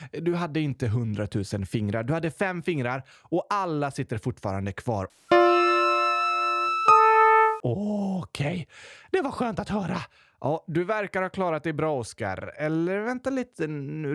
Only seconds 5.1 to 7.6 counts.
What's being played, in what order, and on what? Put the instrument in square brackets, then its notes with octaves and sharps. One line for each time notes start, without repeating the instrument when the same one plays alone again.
[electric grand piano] F4 D5 [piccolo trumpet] E6
[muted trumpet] A4 [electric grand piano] D#6